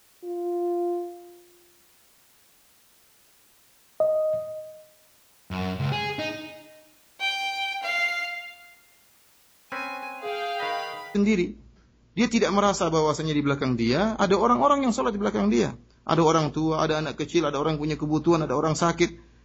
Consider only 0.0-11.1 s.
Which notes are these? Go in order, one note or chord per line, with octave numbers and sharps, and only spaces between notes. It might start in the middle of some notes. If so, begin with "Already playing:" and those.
F4
D#5
F#2
C#2
G#4
D#4
G5
F5
C4 C#4 B4 G#5
G#4 F5 G5
D#3 B4 D#5 B5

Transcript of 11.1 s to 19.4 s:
sendiri. Dia tidak merasa bahwasanya di belakang dia ada orang-orang yang sholat di belakang dia. Ada orang tua, ada anak kecil, ada orang punya kebutuhan, ada orang sakit.